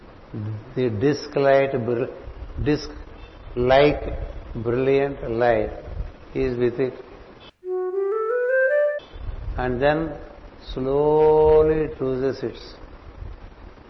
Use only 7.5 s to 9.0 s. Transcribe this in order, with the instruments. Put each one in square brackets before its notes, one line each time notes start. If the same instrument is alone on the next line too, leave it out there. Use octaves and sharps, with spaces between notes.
[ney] F#4
G4
A4
B4
C5
D5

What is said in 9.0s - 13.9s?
And then slowly it loses its